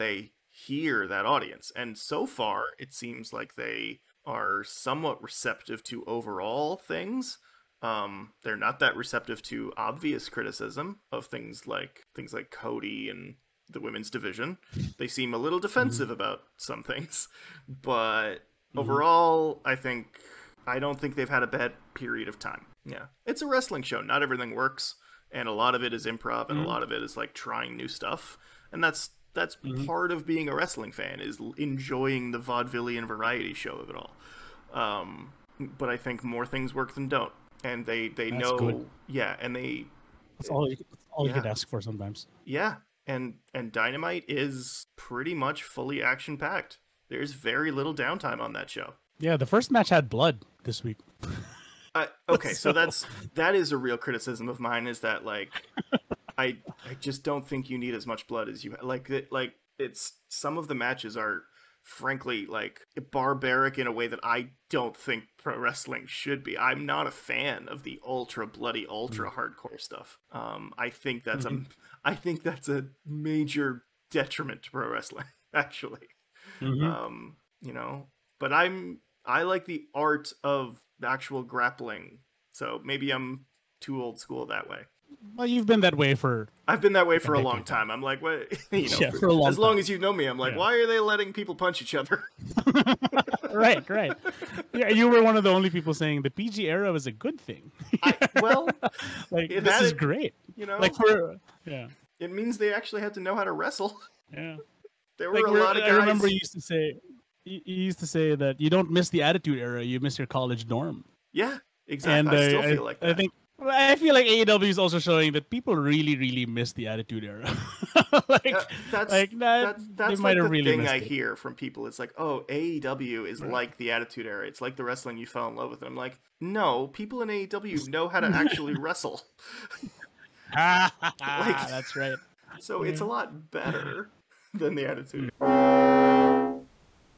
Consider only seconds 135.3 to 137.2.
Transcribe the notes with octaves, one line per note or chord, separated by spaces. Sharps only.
C#2 C#3 C4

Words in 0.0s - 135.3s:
they hear that audience. And so far, mm-hmm. it seems like they are somewhat receptive to overall things. Um, they're not that receptive to obvious criticism of things like things like Cody and the women's division. They seem a little mm-hmm. defensive about some things, but mm-hmm. overall, I think I don't think they've had a bad period of time. Yeah, it's a wrestling show. Not everything works, and a lot of it is improv, and a lot of it is like trying new stuff, and that's that's part of being a wrestling fan is enjoying the vaudevillian variety show of it all. Um, but I think more things work than don't, and they they That's know. good. Yeah, and they That's all. You, that's all you could ask for sometimes. yeah, and and Dynamite is pretty much fully action packed. There's very little downtime on that show. Yeah, the first match had blood this week. Uh, okay, so So- that's that is a real criticism of mine is that like I I just don't think you need as much blood as you like it like it's some of the matches are frankly like barbaric in a way that I don't think pro wrestling should be. I'm not a fan of the ultra bloody ultra hardcore stuff. Um I think that's a I think that's a major detriment to pro wrestling actually Mhm. um you know but i'm i like the art of actual grappling so maybe i'm too old school that way well, you've been that way for. i've been that way for a long time i'm like what you know Yeah, for a long as long time. as you know me i'm like Yeah. why are they letting people punch each other right, right. Yeah, you were one of the only people saying the PG era was a good thing. I, well like this is great. you know Like for yeah, it means they actually had to know how to wrestle yeah. there were Like a lot of I remember you used to say. You used to say that you don't miss the attitude era, you miss your college dorm. yeah exactly and i still I, like that I think well, I feel like AEW is also showing that people really, really miss the attitude era. like, Uh, that's like that, that's that's like the really thing I it. hear from people. It's like, oh, AEW is Right. like the Attitude Era. It's like the wrestling you fell in love with. And I'm like, no, people in AEW know how to actually wrestle. that's right. So it's a lot better than the Attitude Hmm.